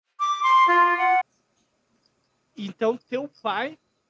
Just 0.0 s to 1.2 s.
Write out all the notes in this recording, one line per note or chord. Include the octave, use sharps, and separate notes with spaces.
D6
C6
F4
F#5